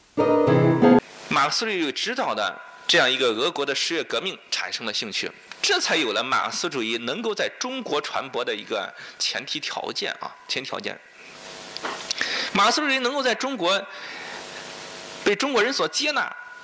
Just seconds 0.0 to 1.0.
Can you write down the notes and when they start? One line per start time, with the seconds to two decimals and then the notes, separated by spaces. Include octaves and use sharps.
0.17 D4 D#4 A#4 B4 D5 D#5
0.47 C3 D#3 E3 D#4 E4 G#4
0.82 B3 C#4 G#4 C5 F5 A5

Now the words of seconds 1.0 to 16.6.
马克思主义指导的这样一个俄国的十月革命产生了兴趣，这才有了马克思主义能够在中国传播的一个前提条件啊，前提条件。马克思主义能够在中国被中国人所接纳、